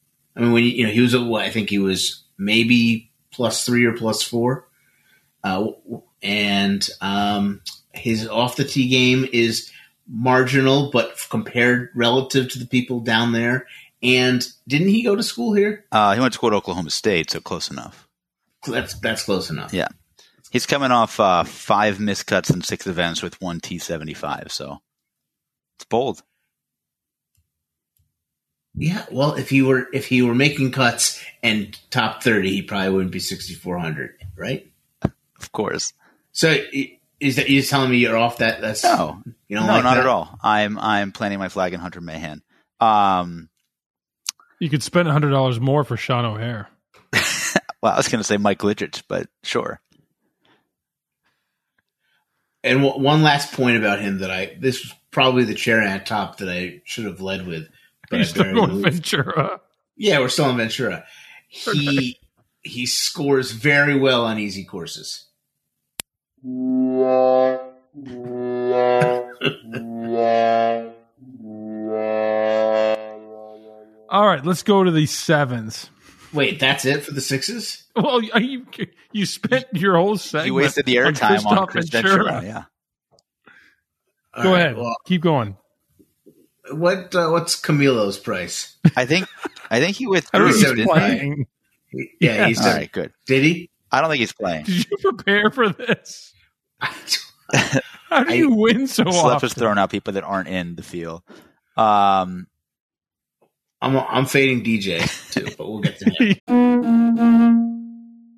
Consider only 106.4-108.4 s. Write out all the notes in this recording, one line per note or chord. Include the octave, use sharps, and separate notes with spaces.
B3
A#3
A#3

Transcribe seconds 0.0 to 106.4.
I mean, when you, you know he was at what I think he was maybe plus three or plus four, uh, and um, his off the tee game is marginal, but compared relative to the people down there. And didn't he go to school here? Uh, he went to school at Oklahoma State, so close enough. That's that's close enough. Yeah. He's coming off uh, five missed cuts in six events with one T75, so it's bold. Yeah, well, if he were if he were making cuts and top thirty, he probably wouldn't be sixty four hundred, right? Of course. So i- is that you just telling me you're off that? That's No, you no, don't like not that? at all. I'm I'm planting my flag in Hunter Mahan. Um, You could spend hundred dollars more for Sean O'Hair. well, I was going to say Mike Lidrich, but sure. And w- one last point about him that I this was probably the cherry on top that I should have led with, but He's still barely going. Ventura. Yeah, we're still on Ventura. He he scores very well on easy courses. All right, let's go to the sevens. Wait, that's it for the sixes? Well, you you spent your whole segment. You wasted the airtime on Christoph Chris Ventura. Ventura. Yeah. Go All right, ahead, Well, keep going. what uh, what's Camilo's price? I think I think he I withdrew. don't think he's Seventy-five. playing. Yeah, Yeah. he's All right, good. Did he? I don't think he's playing. Did you prepare for this? How do I- you win so Slep often? is throwing out people that aren't in the field. Um, I'm I'm fading DJ too, but we'll get to that.